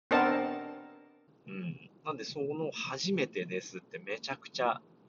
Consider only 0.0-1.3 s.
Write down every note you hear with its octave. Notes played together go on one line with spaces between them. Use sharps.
B3 C4 D4 A#4 D#5 A5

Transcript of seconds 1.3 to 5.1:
うん。なんで、その初めてですってめちゃくちゃ